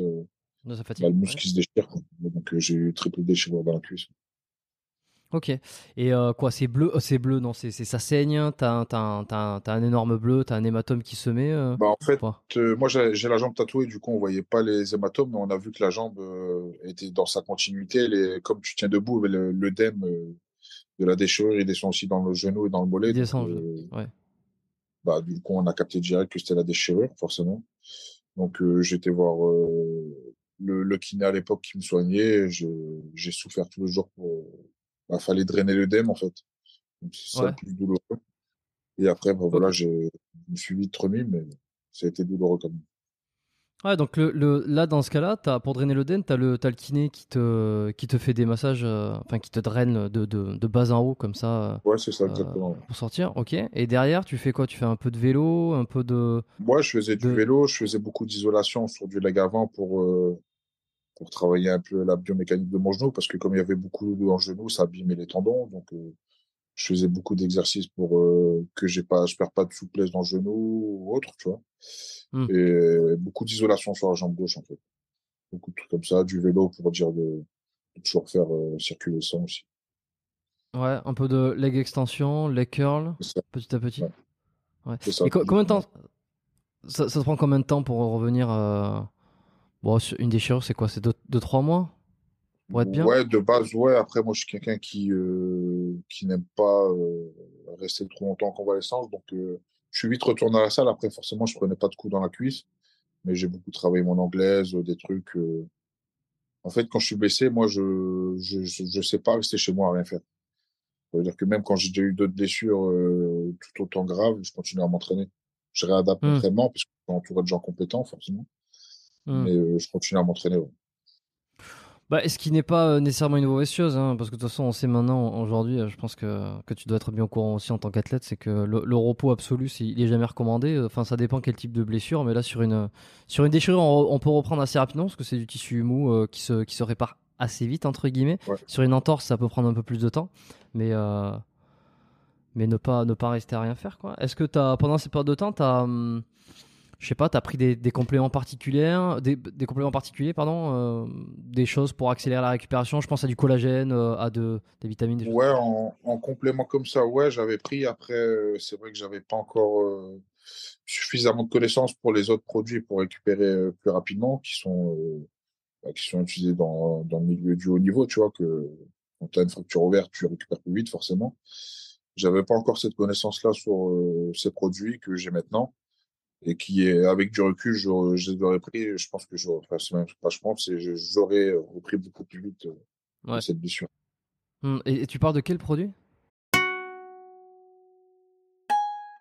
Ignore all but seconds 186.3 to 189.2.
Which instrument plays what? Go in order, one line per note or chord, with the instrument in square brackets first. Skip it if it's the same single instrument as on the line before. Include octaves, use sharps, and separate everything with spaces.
[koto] F#4
[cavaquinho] G#5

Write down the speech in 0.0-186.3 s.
Euh, ça fatigue, bah, le muscle qui se déchire. Donc euh, j'ai eu triple déchirure dans la cuisse. Ok. Et euh, quoi, c'est bleu, euh, c'est bleu, non, c'est, ça saigne. T'as, t'as, t'as, t'as un énorme bleu, t'as un hématome qui se met. Euh, bah en fait, moi j'ai, la jambe tatouée, du coup on voyait pas les hématomes, mais on a vu que la jambe était dans sa continuité. Les, comme tu tiens debout, le, le de la déchirure, il descend aussi dans le genou et dans le mollet. Il descend. ouais. Bah du coup on a capté direct que c'était la déchirure, forcément. Donc j'étais voir le, le kiné à l'époque qui me soignait. J'ai, j'ai souffert tous les jours pour bah, fallait drainer l'œdème en fait. C'est ça le plus douloureux. Et après, bah, voilà, je me suis vite remis, mais ça a été douloureux quand même. Ouais, donc le, le, là, dans ce cas-là, as, pour drainer l'œdème, tu as, le, as le kiné qui te, qui te fait des massages, euh, enfin qui te draine de, de, de, bas en haut comme ça. Euh, ouais, c'est ça, exactement. pour sortir, ok. Et derrière, tu fais quoi? Tu fais un peu de vélo, un peu de. Moi, je faisais du vélo, je faisais beaucoup d'isolation sur du leg avant pour, euh, pour travailler un peu la biomécanique de mon genou parce que comme il y avait beaucoup de en genou, ça abîmait les tendons. Donc euh, je faisais beaucoup d'exercices pour euh, que j'ai pas, je perds pas de souplesse dans le genou ou autre, tu vois. Hmm. Et beaucoup d'isolation sur la jambe gauche en fait. Beaucoup de trucs comme ça, du vélo pour dire de, toujours faire euh, circuler le sang aussi. Ouais, un peu de leg extension, leg curl, petit à petit. Ouais. Et combien de temps ça, ça, te prend combien de temps pour revenir Bon, une déchirure, c'est quoi? C'est de trois mois? Pour être bien? Ouais, de base, ouais. Après, moi, je suis quelqu'un qui euh, qui n'aime pas euh, rester trop longtemps en convalescence, donc euh, je suis vite retourné à la salle. Après, forcément, je prenais pas de coups dans la cuisse, mais j'ai beaucoup travaillé mon anglaise, des trucs. En fait, quand je suis blessé, moi, je je je, sais pas rester chez moi à rien faire. Ça veut dire que même quand j'ai eu d'autres blessures tout autant graves, je continue à m'entraîner. Je réadapte mmh. l'entraînement parce que je suis entouré de gens compétents, forcément. Hmm. Mais euh, je continue à m'entraîner. Bah, ce qui n'est pas euh, nécessairement une mauvaise chose, hein, parce que de toute façon, on sait maintenant, aujourd'hui, euh, je pense que, que tu dois être bien au courant aussi en tant qu'athlète, c'est que le, repos absolu, il est jamais recommandé. Enfin, ça dépend quel type de blessure, mais là, sur une, sur une déchirure, on, peut reprendre assez rapidement, parce que c'est du tissu mou qui, se, qui se répare assez vite entre guillemets. Ouais. Sur une entorse, ça peut prendre un peu plus de temps, mais euh, mais ne pas ne pas rester à rien faire quoi. Est-ce que t'as pendant cette période de temps, t'as hum, je sais pas, t'as pris des, des compléments particuliers, des, des compléments particuliers, pardon, euh, des choses pour accélérer la récupération. Je pense à du collagène, euh, à de, des vitamines. Des Ouais, en, en complément comme ça, ouais, j'avais pris. Après, euh, c'est vrai que j'avais pas encore euh, suffisamment de connaissances pour les autres produits pour récupérer euh, plus rapidement, qui sont euh, bah, qui sont utilisés dans, dans le milieu du haut niveau, tu vois, que quand tu as une fracture ouverte, tu récupères plus vite, forcément. J'avais pas encore cette connaissance-là sur euh, ces produits que j'ai maintenant et qui est avec du recul, je, je les aurais pris. Je pense que j'aurais, enfin, c'est même pas je pense, c'est je- j'aurais repris beaucoup plus vite euh, Ouais. cette blessure. Hum, Et, et tu parles de quel produit?